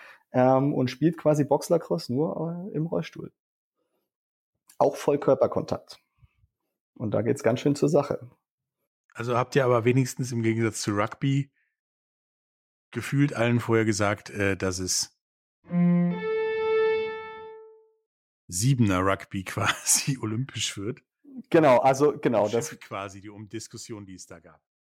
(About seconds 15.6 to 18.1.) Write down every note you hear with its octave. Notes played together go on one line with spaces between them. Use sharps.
F3
A4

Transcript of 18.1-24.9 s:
Siebener Rugby quasi olympisch wird. Genau, also genau das quasi die um Diskussion, die es da gab.